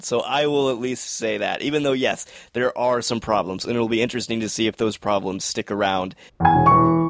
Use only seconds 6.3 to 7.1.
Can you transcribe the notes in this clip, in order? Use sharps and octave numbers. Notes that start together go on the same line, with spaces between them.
E2 G#5
E1
E3 C#6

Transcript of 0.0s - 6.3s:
So I will at least say that. Even though, yes, there are some problems, and it'll be interesting to see if those problems stick around